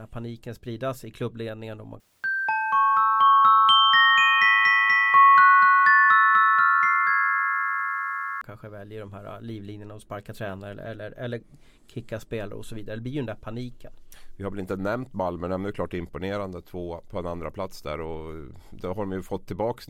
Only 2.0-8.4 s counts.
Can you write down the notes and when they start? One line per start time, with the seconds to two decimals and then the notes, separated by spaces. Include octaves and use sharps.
2.24 G6
2.49 A5
2.72 C#6
2.97 E6
3.21 C#6
3.45 E6
3.69 G7
3.93 A#6
4.18 D#7
4.42 B6
4.65 B6
4.90 B6
5.14 C#6
5.38 F#6
5.62 F#6
5.86 A6
6.10 E6
6.35 E6
6.59 F6
6.83 C7
7.07 G#6